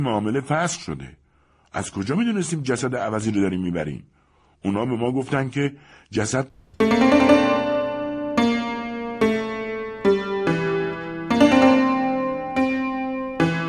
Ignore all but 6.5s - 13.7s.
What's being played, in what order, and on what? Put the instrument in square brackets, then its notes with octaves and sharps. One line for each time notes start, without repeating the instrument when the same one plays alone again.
[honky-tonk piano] A3
A#3
C4
D4
C4
D4
A#3
A3
G3
E3
A#3
D4
C4
C4
C4
E3